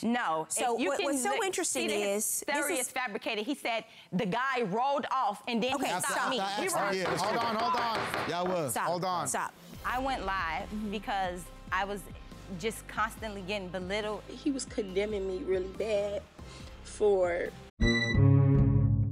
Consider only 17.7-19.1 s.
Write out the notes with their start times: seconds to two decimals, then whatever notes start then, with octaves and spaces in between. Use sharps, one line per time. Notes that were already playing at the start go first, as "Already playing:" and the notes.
17.81 A#2 C#4 D4 B6
18.14 G#2 C#3 C#4
18.55 A#1 G#2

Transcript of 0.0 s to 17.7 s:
No. So you what- can what's so li- interesting see the is- this hysteria is- is fabricated. He said the guy rolled off and then Okay, he stop. stopped me. I We asked were- yeah. Hold on, hold on. Y'all was. Stop. Hold on. Stop. I went live because I was just constantly getting belittled. he was condemning me really bad for